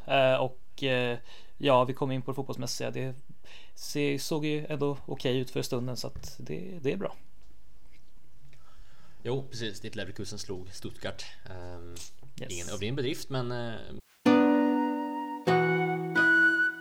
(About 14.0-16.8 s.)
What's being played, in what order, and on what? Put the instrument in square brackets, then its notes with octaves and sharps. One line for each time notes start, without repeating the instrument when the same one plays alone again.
[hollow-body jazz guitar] B3 D4 D5 [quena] A#5
[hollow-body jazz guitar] E3 F#4 D#5 [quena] F#5
[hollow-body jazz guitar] E4 D#5 [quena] F#6